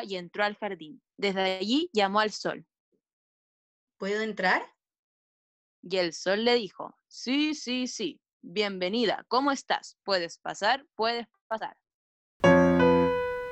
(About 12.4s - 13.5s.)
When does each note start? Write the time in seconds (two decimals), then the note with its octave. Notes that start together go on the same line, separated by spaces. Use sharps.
12.44 F2 F3 C#5
12.79 B4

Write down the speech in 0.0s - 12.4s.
y entró al jardín. Desde allí llamó al sol. ¿Puedo entrar? Y el sol le dijo, sí, sí, sí, bienvenida, ¿cómo estás? ¿Puedes pasar? Puedes pasar.